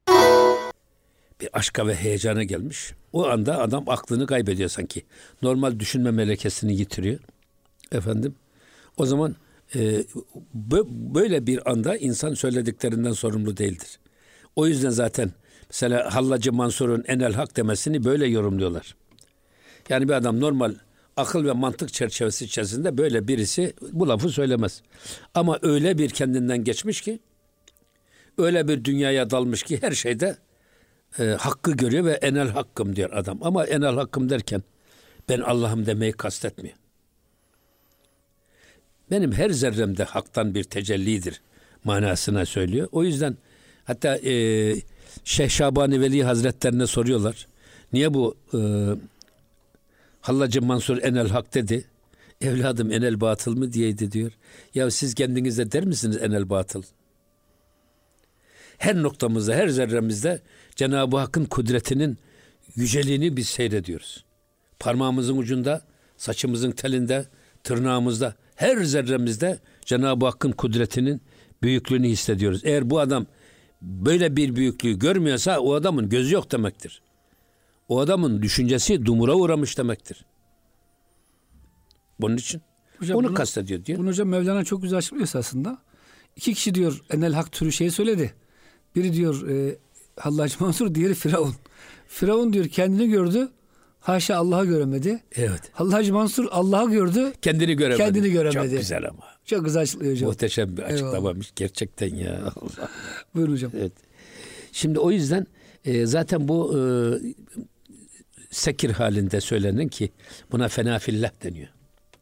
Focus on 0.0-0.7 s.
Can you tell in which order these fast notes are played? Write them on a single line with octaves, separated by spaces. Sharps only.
F#4 E4 D#4 A3 B4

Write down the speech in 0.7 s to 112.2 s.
bir aşka ve heyecana gelmiş. O anda adam aklını kaybediyor sanki. Normal düşünme melekesini yitiriyor. Efendim. O zaman e, böyle bir anda insan söylediklerinden sorumlu değildir. O yüzden zaten Mesela Hallacı Mansur'un enel hak demesini böyle yorumluyorlar. Yani bir adam normal akıl ve mantık çerçevesi içerisinde böyle birisi bu lafı söylemez. Ama öyle bir kendinden geçmiş ki öyle bir dünyaya dalmış ki her şeyde e, hakkı görüyor ve enel hakkım diyor adam. Ama enel hakkım derken ben Allah'ım demeyi kastetmiyor. Benim her zerremde haktan bir tecellidir manasına söylüyor. O yüzden hatta e, Şeyh Şabani Veli Hazretlerine soruyorlar. Niye bu e, Hallacı Mansur enel hak dedi. Evladım enel batıl mı diyeydi diyor. Ya siz kendinize der misiniz enel batıl? Her noktamızda, her zerremizde Cenab-ı Hakk'ın kudretinin yüceliğini biz seyrediyoruz. Parmağımızın ucunda, saçımızın telinde, tırnağımızda, her zerremizde Cenab-ı Hakk'ın kudretinin büyüklüğünü hissediyoruz. Eğer bu adam böyle bir büyüklüğü görmüyorsa o adamın gözü yok demektir. O adamın düşüncesi dumura uğramış demektir. Bunun için hocam onu bunu, kastediyor diyor. Bunu hocam Mevlana çok güzel açıklıyor esasında. İki kişi diyor enel hak türü şeyi söyledi. Biri diyor e, Hallacı Mansur, diğeri Firavun. Firavun diyor kendini gördü. Haşa Allah'a göremedi. Evet. Hallacı Mansur Allah'ı gördü. Kendini göremedi. Kendini göremedi. Çok güzel ama. Çok güzel açıklıyor hocam. Muhteşem bir açıklamamış gerçekten ya. Allah. Buyurun hocam. Evet. Şimdi o yüzden e, zaten bu e, sekir halinde söylenen ki buna fenafillah deniyor.